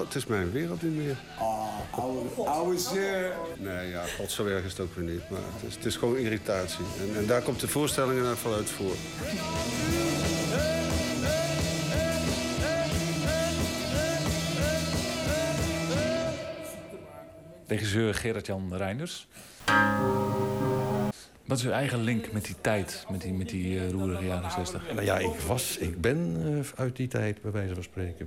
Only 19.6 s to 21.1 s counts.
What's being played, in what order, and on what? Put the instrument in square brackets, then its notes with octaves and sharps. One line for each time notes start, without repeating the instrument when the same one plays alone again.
[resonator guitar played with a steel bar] G#2 [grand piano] C#4
[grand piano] C3
C3
C3
G#3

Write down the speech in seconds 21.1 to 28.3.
Wat is uw eigen link met die tijd, met die, met die eh, roerige jaren 60? Nou ja, ik, was, ik ben eh, uit die tijd, bij wijze van spreken.